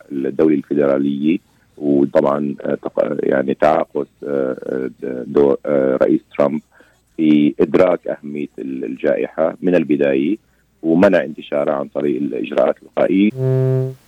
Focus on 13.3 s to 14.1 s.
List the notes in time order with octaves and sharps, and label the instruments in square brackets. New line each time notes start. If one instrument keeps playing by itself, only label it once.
[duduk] C3